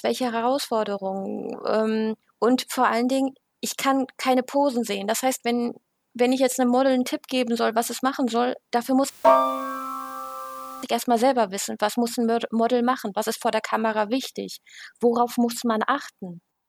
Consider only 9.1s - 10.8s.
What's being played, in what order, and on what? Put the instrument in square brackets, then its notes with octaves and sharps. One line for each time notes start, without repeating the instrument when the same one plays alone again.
[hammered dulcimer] C4 C#6 D6 [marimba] D#5 E5 A#5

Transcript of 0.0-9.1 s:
Welche Herausforderungen? Ähm, und vor allen Dingen, ich kann keine Posen sehen. Das heißt, wenn wenn ich jetzt einem Model einen Tipp geben soll, was es machen soll, dafür muss